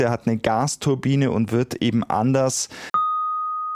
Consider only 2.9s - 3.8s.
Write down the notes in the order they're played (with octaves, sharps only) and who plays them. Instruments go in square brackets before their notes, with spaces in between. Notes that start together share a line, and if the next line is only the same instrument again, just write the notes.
[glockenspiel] D#6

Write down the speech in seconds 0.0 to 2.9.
Er hat eine Gasturbine und wird eben anders